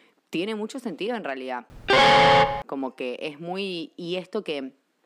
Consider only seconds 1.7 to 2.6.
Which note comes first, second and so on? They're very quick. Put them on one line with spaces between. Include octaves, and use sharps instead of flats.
G4 C5 C#5 G#5 A4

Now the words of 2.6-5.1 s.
Como que es muy. Y esto que